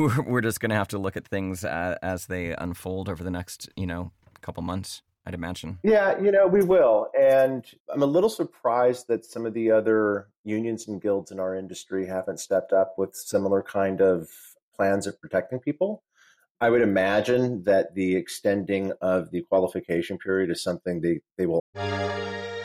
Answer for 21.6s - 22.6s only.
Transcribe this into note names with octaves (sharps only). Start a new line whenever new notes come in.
G2 G#4 D5 F5 A#5 G#6
A#4 A#5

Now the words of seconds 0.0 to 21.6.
we're just going to have to look at things as, as they unfold over the next you know couple months. I'd imagine. Yeah, you know, we will. And I'm a little surprised that some of the other unions and guilds in our industry haven't stepped up with similar kind of plans of protecting people. I would imagine that the extending of the qualification period is something they, they will